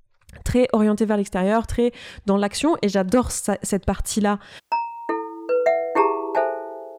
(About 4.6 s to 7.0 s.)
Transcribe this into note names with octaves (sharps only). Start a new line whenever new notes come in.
A#5
E4 A4
B4
E5 F#5
E4 G4 G#4 A5 A#5
A4 C5 E5 G#5 A5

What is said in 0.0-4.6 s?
très orienté vers l'extérieur, très dans l'action, et j'adore cette partie-là